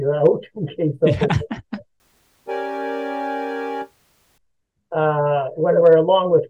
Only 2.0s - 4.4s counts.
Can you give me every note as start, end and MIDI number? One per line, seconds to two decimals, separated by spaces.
2.48 3.81 61
2.48 3.81 67
2.48 3.81 70
2.48 3.81 74
2.48 3.81 80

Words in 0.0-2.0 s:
you out in case something.